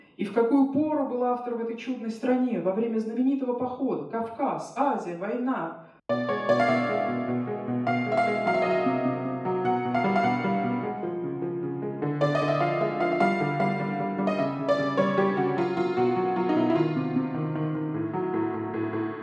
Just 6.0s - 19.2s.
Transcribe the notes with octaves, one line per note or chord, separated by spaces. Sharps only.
B2 D5
G#3 C#5
B2 D5
F5
B2 E5
G#3
B2
B2
G#3
B2
B2 F5
G#3
E5
F5
G#3
F#3 F5
E5
D#5
F#3 E5
C3
C3
C3
F#3
B2 F#5
B2
F5
G3
F5
B2 F#5
G3
B2
G#3
F3
C#3
F3
C#3
G#3
D3
D3 D5
D#5
D3
E5
F3 F5
G#3 E5
F3 F5
E5
G3 F5
D3
G3 F5
G3
G3
G3
D#5
C#3 E5
C#3
D5
C#3
G3 C#5
G3 G4
C#3 F#4
F#3 F4
F#3 F4
B2 F#4
F#3
F#3 F4
D#4
B2 E4
E4
D#3 F4
C3
C3
D#3
D#3
D#3
A2
F#3
A2
A2
A2
A2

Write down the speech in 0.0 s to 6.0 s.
И в какую пору был автор в этой чудной стране? Во время знаменитого похода? Кавказ, Азия, война.